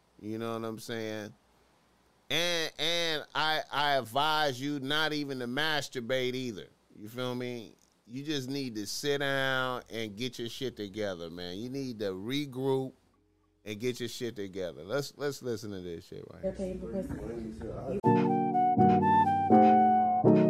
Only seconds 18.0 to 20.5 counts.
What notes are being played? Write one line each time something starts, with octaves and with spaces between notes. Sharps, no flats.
D3 F#3 A#3 A5
A5
G5
F#5
G2 D#3 G3 A#3 F#4 F#5
A5
G5
A3 D#4 G4 C5 F#5
D#3 F#3 A3 D#4 A4 D#5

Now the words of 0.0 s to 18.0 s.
You know what I'm saying? And and I I advise you not even to masturbate either. You feel me? You just need to sit down and get your shit together, man. You need to regroup and get your shit together. Let's let's listen to this shit right here. paying for pussy. You